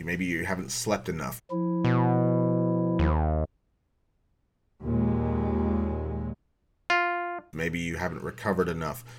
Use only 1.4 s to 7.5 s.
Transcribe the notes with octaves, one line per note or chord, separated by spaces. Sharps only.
F3 E4
B2
D#2
D#2 A#2 G#3
F4